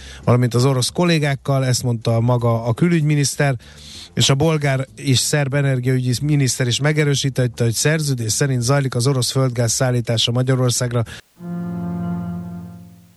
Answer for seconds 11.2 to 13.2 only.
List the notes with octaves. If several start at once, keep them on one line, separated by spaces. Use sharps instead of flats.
F#2 A2 F3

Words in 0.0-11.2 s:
valamint az orosz kollégákkal, ezt mondta maga a külügyminiszter, és a bolgár és szerb energiaügyi miniszter is megerősítette, hogy szerződés szerint zajlik az orosz földgáz szállítása Magyarországra,